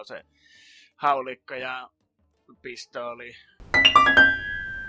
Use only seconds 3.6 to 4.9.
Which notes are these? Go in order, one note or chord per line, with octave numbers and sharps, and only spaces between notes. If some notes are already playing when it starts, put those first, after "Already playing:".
B6
F7
D6
G#6
G6